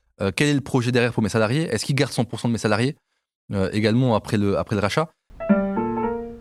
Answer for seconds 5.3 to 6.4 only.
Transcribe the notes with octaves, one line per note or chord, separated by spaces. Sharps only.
E5
G3 D5
A#2 A4
A4
A#3 A#4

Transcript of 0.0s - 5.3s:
Quel est le projet derrière pour mes salariés? Est-ce qu'ils gardent 100% de mes salariés? Euh, également après le, après le rachat